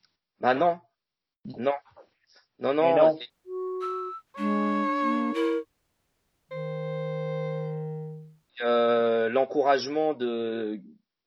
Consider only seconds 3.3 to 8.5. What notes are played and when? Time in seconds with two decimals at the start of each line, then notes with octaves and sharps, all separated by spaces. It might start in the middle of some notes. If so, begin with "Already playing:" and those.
3.46 F#4
3.81 E6
4.38 G#3 D4 C#5
5.02 A#3
5.35 E4 A#4
6.51 D#3 C5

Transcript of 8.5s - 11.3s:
Euh, L'encouragement de